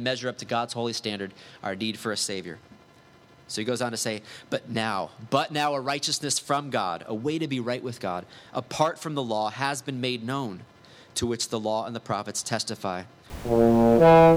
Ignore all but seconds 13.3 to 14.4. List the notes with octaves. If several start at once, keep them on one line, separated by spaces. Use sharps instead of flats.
A#2
E3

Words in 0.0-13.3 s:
measure up to God's holy standard, our need for a Savior. So he goes on to say, But now, but now a righteousness from God, a way to be right with God, apart from the law, has been made known, to which the law and the prophets testify.